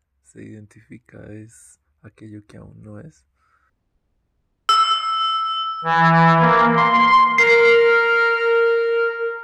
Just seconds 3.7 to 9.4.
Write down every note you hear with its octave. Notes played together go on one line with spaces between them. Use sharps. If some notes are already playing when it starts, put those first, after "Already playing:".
E6
E3
A#3
C6
A#4 C7